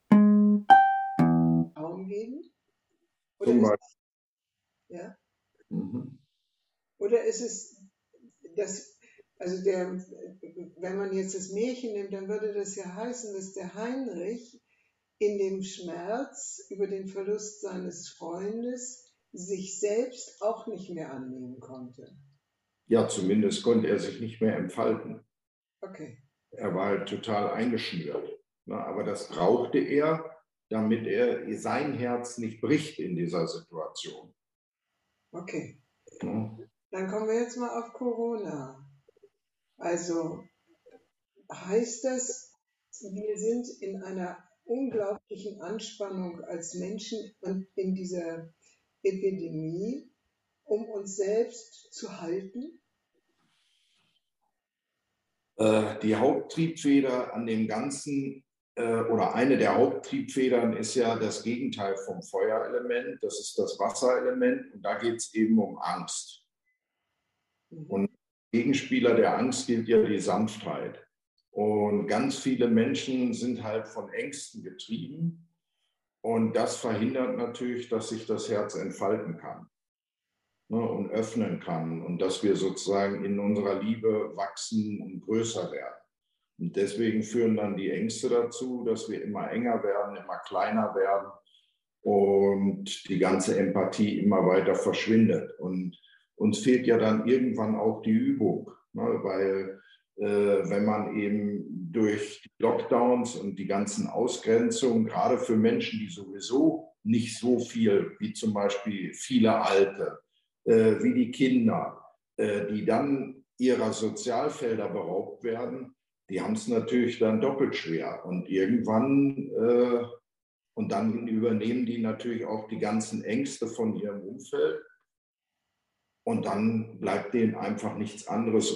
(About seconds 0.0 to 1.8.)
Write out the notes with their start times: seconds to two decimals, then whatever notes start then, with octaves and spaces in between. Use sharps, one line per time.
0.12 G#3
0.70 G5
1.19 E2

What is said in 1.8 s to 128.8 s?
Raum geben. Oder Zum Beispiel. ja? Mhm. Oder ist es das, also der, wenn man jetzt das Märchen nimmt, dann würde das ja heißen, dass der Heinrich in dem Schmerz über den Verlust seines Freundes sich selbst auch nicht mehr annehmen konnte. Ja, zumindest konnte er sich nicht mehr entfalten. Okay. Er war halt total eingeschnürt. Aber das brauchte er, damit er sein Herz nicht bricht in dieser Situation. Okay. Ja. Dann kommen wir jetzt mal auf Corona. Also heißt das, wir sind in einer unglaublichen Anspannung als Menschen in dieser Epidemie, um uns selbst zu halten? Äh, die Haupttriebfeder an dem Ganzen äh, oder eine der Haupttriebfedern ist ja das Gegenteil vom Feuerelement, das ist das Wasserelement und da geht es eben um Angst. Mhm. Und Gegenspieler der Angst gilt ja die Sanftheit. Und ganz viele Menschen sind halt von Ängsten getrieben. Und das verhindert natürlich, dass sich das Herz entfalten kann ne, und öffnen kann und dass wir sozusagen in unserer Liebe wachsen und größer werden. Und deswegen führen dann die Ängste dazu, dass wir immer enger werden, immer kleiner werden und die ganze Empathie immer weiter verschwindet. Und uns fehlt ja dann irgendwann auch die Übung, ne, weil wenn man eben durch Lockdowns und die ganzen Ausgrenzungen, gerade für Menschen, die sowieso nicht so viel, wie zum Beispiel viele Alte, äh, wie die Kinder, äh, die dann ihrer Sozialfelder beraubt werden, die haben es natürlich dann doppelt schwer. Und irgendwann, äh, und dann übernehmen die natürlich auch die ganzen Ängste von ihrem Umfeld. Und dann bleibt denen einfach nichts anderes